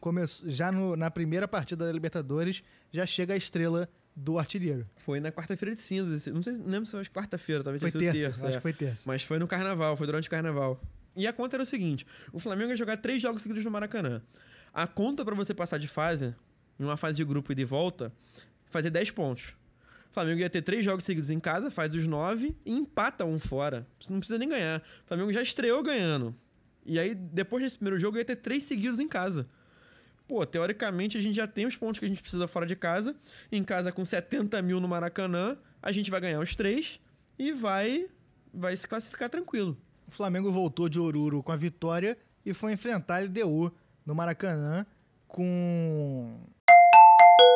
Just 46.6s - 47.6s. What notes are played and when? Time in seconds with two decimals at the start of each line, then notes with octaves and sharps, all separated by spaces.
46.68 F5
46.93 A5
47.19 F5
47.39 B4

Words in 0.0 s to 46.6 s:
Começou, já no- na primeira partida da Libertadores, já chega a estrela do artilheiro. Foi na quarta-feira de cinzas. Não sei, não lembro se foi quarta-feira, talvez Foi terça, terça. acho é. que foi terça. Mas foi no carnaval, foi durante o carnaval. E a conta era o seguinte: o Flamengo ia jogar três jogos seguidos no Maracanã. A conta pra você passar de fase, em uma fase de grupo e de volta, fazer 10 pontos. O Flamengo ia ter três jogos seguidos em casa, faz os nove e empata um fora. Você não precisa nem ganhar. O Flamengo já estreou ganhando. E aí, depois desse primeiro jogo, ia ter três seguidos em casa. Pô, teoricamente a gente já tem os pontos que a gente precisa fora de casa. Em casa com 70 mil no Maracanã, a gente vai ganhar os três e vai, vai se classificar tranquilo. O Flamengo voltou de Oruro com a vitória e foi enfrentar a LDU no Maracanã com